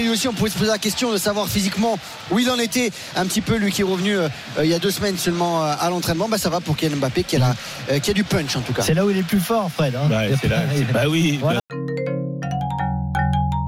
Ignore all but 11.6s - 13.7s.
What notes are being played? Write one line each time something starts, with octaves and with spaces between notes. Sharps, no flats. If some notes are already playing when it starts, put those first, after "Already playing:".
C#3 F3 C4 D#4 A#4
A#4
C5
C#3 F3 C4 D#4 C#5
D#2 C#3 F#3 F5
F#5
G#5
A#5
D#2 C#3 F#3 G#5
D#2 C#3 F#3 G#5
G#5
A#5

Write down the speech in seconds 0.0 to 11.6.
Lui aussi, on pouvait se poser la question de savoir physiquement où il en était. Un petit peu, lui qui est revenu euh, il y a deux semaines seulement euh, à l'entraînement. Bah, ça va pour Kylian Mbappé qui a, la- euh, qui a du punch en tout cas. C'est là où il est le plus fort, Fred. hein. C'est là, c'est- bah oui, Voilà.